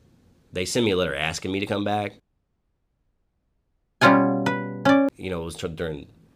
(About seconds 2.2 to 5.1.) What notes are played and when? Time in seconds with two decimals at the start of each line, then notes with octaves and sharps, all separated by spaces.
4.01 B2 G3 C#4 F4 F#5 G#5
4.46 B4
4.85 C#4 D5